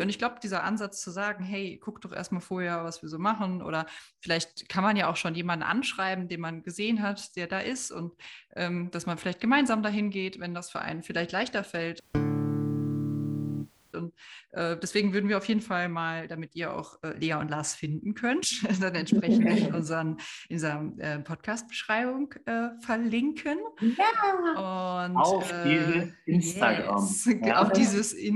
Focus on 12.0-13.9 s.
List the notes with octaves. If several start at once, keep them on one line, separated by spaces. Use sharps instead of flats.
A2 D3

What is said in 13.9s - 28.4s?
Und äh, deswegen würden wir auf jeden Fall mal, damit ihr auch äh, Lea und Lars finden könnt, dann entsprechend in, unseren, in unserer äh, Podcast-Beschreibung äh, verlinken. Ja. Und, auf äh, dieses Instagram. Yes, ja. Auf dieses Instagram.